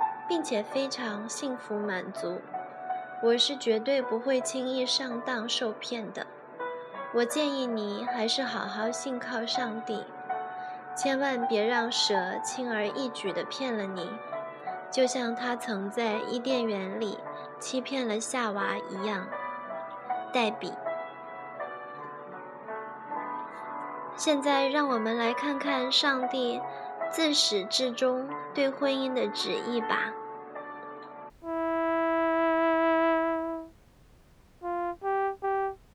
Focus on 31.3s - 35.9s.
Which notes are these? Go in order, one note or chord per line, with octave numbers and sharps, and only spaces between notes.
E4
F4
G4
G4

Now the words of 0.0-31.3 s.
并且非常幸福满足。我是绝对不会轻易上当受骗的。我建议你还是好好信靠上帝，千万别让蛇轻而易举地骗了你，就像他曾在伊甸园里欺骗了夏娃一样。黛比。现在让我们来看看上帝自始至终对婚姻的旨意吧。